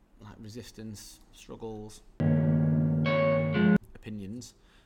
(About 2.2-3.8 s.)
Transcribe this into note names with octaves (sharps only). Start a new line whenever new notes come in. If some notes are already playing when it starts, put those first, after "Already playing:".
Already playing: G2 D#3 A#3 C#4
C#5
F3 G#3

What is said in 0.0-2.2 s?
like resistance, struggles,